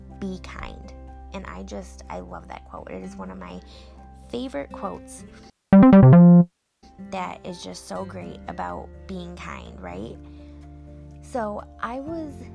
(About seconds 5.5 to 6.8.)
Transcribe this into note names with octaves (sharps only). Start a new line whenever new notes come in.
G3
C4
G3
C3
F3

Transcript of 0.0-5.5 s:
be kind. And I just, I love that quote. It is one of my favorite quotes